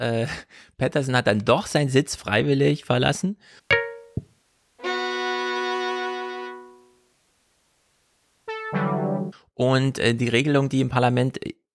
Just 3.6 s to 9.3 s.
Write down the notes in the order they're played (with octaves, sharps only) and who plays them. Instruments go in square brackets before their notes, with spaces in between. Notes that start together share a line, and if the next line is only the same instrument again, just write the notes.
[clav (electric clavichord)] A#4 C#5
[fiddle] B3 F#4
[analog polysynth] A4
D3 E3 F#3 G3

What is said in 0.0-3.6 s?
Äh, Patterson hat dann doch seinen Sitz freiwillig verlassen